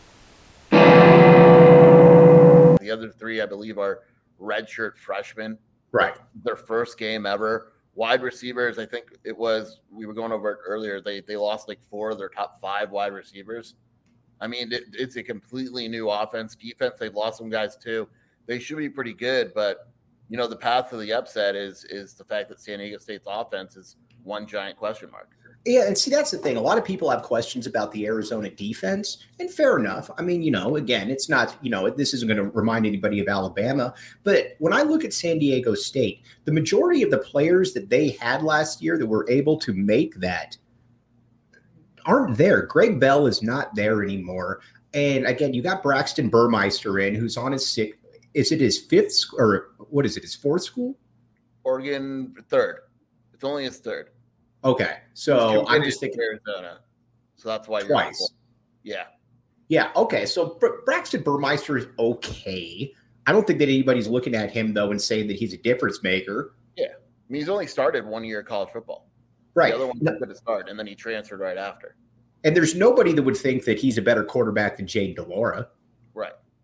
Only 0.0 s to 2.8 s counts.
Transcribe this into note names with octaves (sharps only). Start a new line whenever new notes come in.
D3 E3 F3 B3 C#4 D4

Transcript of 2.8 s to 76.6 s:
The other three, I believe, are redshirt freshmen. Right. Their first game ever. Wide receivers, I think it was, we were going over it earlier. They, they lost like four of their top five wide receivers I mean, it, it's a completely new offense. Defense, they've lost some guys too. They should be pretty good, but you know, the path to the upset is is the fact that San Diego State's offense is one giant question mark. Yeah, and see that's the thing. A lot of people have questions about the Arizona defense, and fair enough. I mean, you know, again, it's not, you know, this isn't going to remind anybody of Alabama, but when I look at San Diego State, the majority of the players that they had last year that were able to make that aren't there. Greg Bell is not there anymore. And again, you got Braxton Burmeister in, who's on his sixth. Is it his fifth or what is it? His fourth school? Oregon third. It's only his third. Okay, so I'm just thinking Arizona. So that's why twice. yeah. Yeah. Okay. So Br- Braxton Burmeister is okay. I don't think that anybody's looking at him though and saying that he's a difference maker. Yeah. I mean, he's only started one year of college football. Right. The other one going to start, and then he transferred right after. And there's nobody that would think that he's a better quarterback than Jayden de Laura. Right.